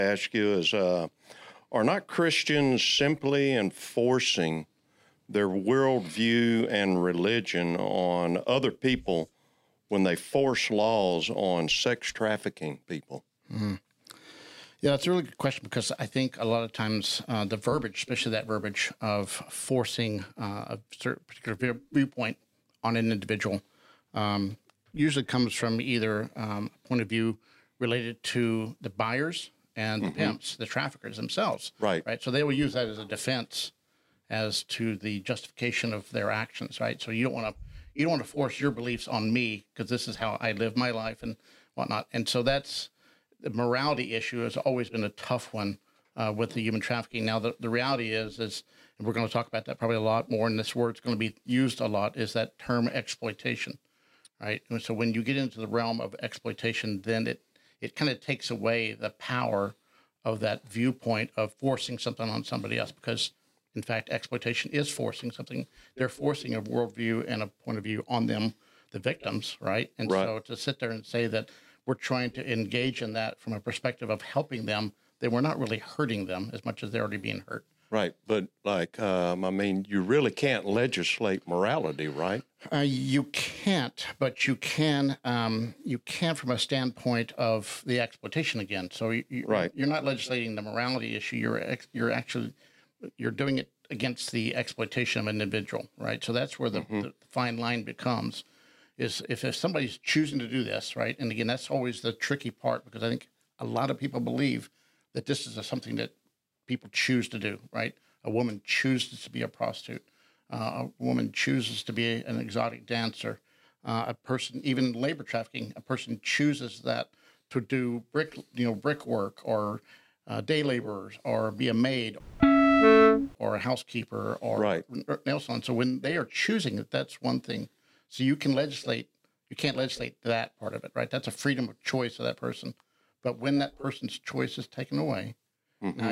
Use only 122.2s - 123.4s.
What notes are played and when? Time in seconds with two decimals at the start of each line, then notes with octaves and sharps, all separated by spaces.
122.43 C#4 E5
122.82 A3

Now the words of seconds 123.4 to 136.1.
or a housekeeper or Right. nail salon. So when they are choosing it, that's one thing. So you can legislate. You can't legislate that part of it, right? That's a freedom of choice of that person. But when that person's choice is taken away, now